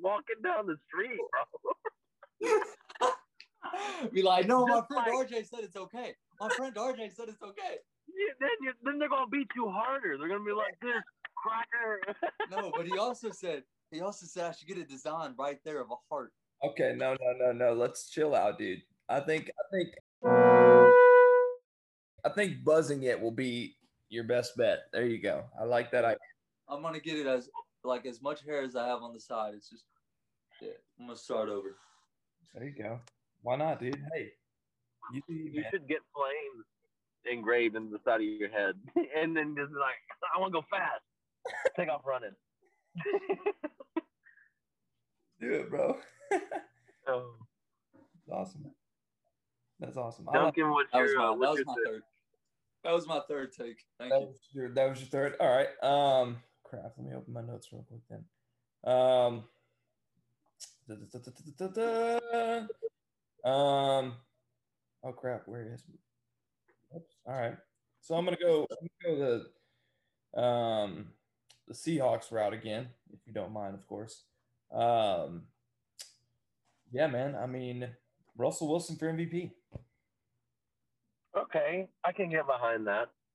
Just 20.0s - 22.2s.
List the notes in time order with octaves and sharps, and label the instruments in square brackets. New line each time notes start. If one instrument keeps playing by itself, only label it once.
[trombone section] B2 F#3 A#3 B4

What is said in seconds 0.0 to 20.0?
walking down the street, bro. Be like, no, my friend like- RJ said it's okay. My friend RJ said it's okay. Yeah, then you, then they're gonna beat you harder. They're gonna be like this cracker. No, but he also said he also said I should get a design right there of a heart. Okay, no, no, no, no. Let's chill out, dude. I think, I think,